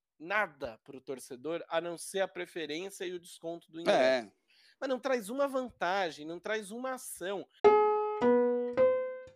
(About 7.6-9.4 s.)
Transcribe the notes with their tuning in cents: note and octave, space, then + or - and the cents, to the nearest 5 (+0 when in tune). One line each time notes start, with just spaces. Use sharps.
G#4 +30
B3 -20
C5 -35